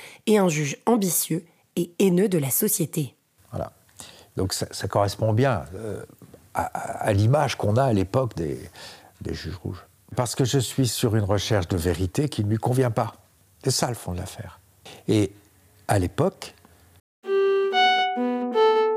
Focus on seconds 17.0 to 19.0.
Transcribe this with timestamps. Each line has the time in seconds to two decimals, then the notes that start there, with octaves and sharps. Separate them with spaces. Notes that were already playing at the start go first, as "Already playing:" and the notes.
17.25 G4
17.74 F#5
18.17 B3
18.54 A4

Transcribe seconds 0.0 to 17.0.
et un juge ambitieux et haineux de la société. Donc ça, correspond bien euh, à, l'image qu'on a à l'époque des, juges rouges. Parce que je suis sur une recherche de vérité qui ne lui convient pas. C'est ça le fond de l'affaire. Et à l'époque,